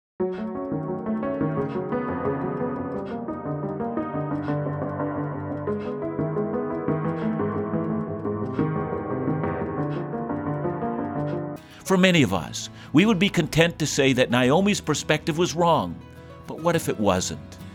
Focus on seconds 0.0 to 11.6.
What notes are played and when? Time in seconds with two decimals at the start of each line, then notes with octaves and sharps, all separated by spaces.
0.20 F#3
0.38 A3
0.55 C#4
0.72 D#3
0.88 F#3
1.06 A3
1.23 C#4
1.41 D#3
1.57 C#3
1.75 F#3
1.92 B3
2.08 F2
2.25 C#3
2.43 F#3
2.60 B3
2.77 F2
2.94 G3
3.11 A#3
3.28 D#4
3.45 D3
3.63 G3
3.80 A#3
3.97 D#4
4.14 D3
4.31 G2
4.48 D3
4.66 G1
4.82 G1
4.99 G2
5.16 D3
5.33 G1
5.51 G1
5.67 G#3
5.85 B3
6.02 E4
6.19 D#3
6.36 G#3
6.53 B3
6.70 E4
6.88 D#3
7.04 E3
7.22 A3
7.39 G#2
7.56 G#2
7.73 E3
7.90 A3
8.08 G#2
8.25 G#2
8.41 C3
8.59 D#3
8.76 E2
8.92 E2
9.10 C3
9.27 D#3
9.44 E2
9.61 E2
9.78 D3
9.96 F3
10.13 A#3
10.29 G2
10.46 D3
10.64 F3
10.82 A#3
10.98 G2
11.16 D3
11.32 F3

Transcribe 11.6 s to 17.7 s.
For many of us, we would be content to say that Naomi's perspective was wrong. But what if it wasn't?